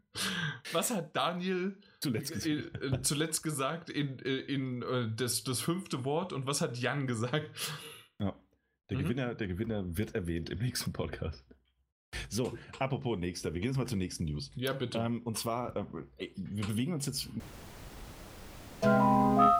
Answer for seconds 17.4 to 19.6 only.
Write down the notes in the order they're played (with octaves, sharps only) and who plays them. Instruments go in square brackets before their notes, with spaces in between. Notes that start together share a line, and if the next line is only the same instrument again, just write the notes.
[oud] C3 G#3 B3 [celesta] E5 F6
[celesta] G5 B5
F5 D#6 E6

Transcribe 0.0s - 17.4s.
Was hat Daniel zuletzt, gesagt, äh, zuletzt gesagt in, äh, in, in äh, das, das fünfte Wort und was hat Jan gesagt? Ja. Der, mhm. Gewinner, der Gewinner wird erwähnt im nächsten Podcast. So, apropos nächster, wir gehen jetzt mal zur nächsten News. Ja, bitte. Ähm, und zwar, äh, wir bewegen uns jetzt ein